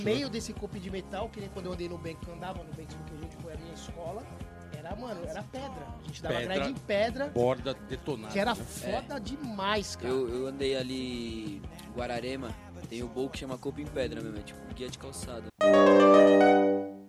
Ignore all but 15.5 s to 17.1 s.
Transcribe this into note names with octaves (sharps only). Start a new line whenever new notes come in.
G2 D#5
C#5
C5
D5
D#5
D#5
F#5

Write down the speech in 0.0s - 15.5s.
né? meio desse copo de metal, que nem quando eu andei no eu andava no Bank, que a gente foi a minha escola, era, mano, era pedra. A gente dava Pedra. grade em pedra, Borda detonada. que era né? foda demais, cara. Eu, eu andei ali em Guararema, tem o bowl que chama Copo em Pedra mesmo, é tipo guia de calçada o